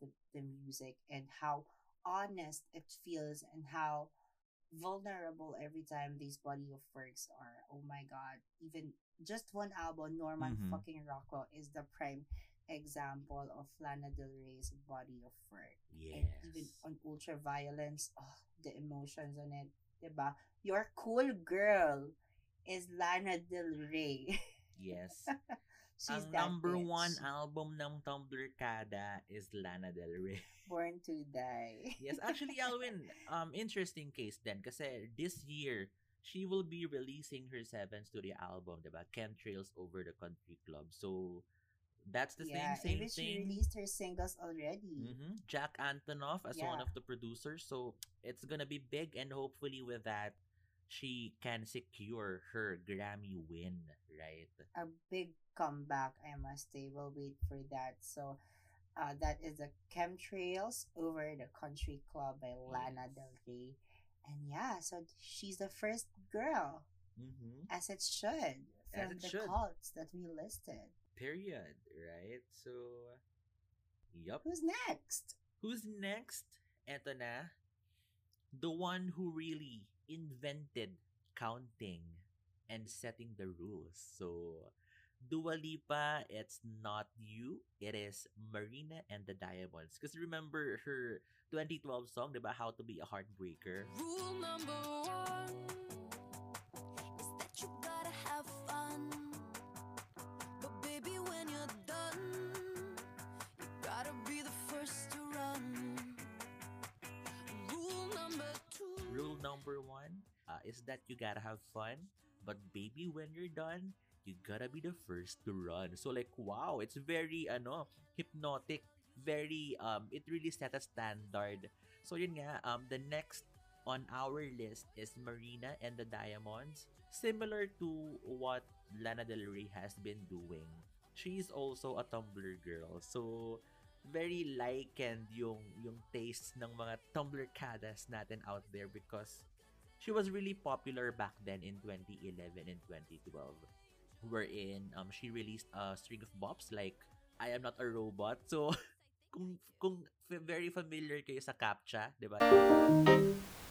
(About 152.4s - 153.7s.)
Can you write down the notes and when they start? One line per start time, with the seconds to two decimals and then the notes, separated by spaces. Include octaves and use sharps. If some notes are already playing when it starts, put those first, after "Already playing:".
Already playing: A#3 D4
152.51 G4
152.70 D#4
152.88 D#3
153.06 G3 C4 D#4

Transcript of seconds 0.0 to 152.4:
the, the music and how honest it feels and how vulnerable every time these body of works are. Oh my god. Even just one album, Norman Mhm. fucking Rockwell, is the prime example of Lana Del Rey's body of work. And even yes on Ultraviolence, oh, the emotions on it. Diba? Your cool girl is Lana Del Rey. yes She's ang that number bitch. one album ng Tumblr Kada is Lana Del Rey Born to Die. yes, actually, Alwyn, um, interesting case then kasi this year, she will be releasing her seventh studio album, diba? Chemtrails Over the Country Club. So, that's the yeah, same, same even she thing. released her singles already. Mhm. Jack Antonoff as one of the producers. So, it's gonna be big and hopefully with that, she can secure her Grammy win, right? a big comeback, I must say. We'll wait for that. So, uh, that is the Chemtrails Over the Country Club by Lana Del Rey. And yeah, so she's the first girl, Mm-hmm. as it should, from it the should. cults that we listed. Period, right? So, yup. Who's next? Who's next? Eto na. The one who really invented counting and setting the rules. So, Dua Lipa, it's not you. It is Marina and the Diamonds. Because remember her 2012 song, diba? How to be a heartbreaker. Rule number one number one uh, is that you gotta have fun. But baby, when you're done, you gotta be the first to run. So like, wow, it's very, ano, hypnotic. Very, um, it really set a standard. So yun nga, um, the next on our list is Marina and the Diamonds. Similar to what Lana Del Rey has been doing. She's also a Tumblr girl. So, very likened yung yung taste ng mga Tumblr kadas natin out there because she was really popular back then in 2011 and 2012 wherein um she released a string of bops like I am not a robot. So kung kung very familiar kayo sa CAPTCHA 'di ba?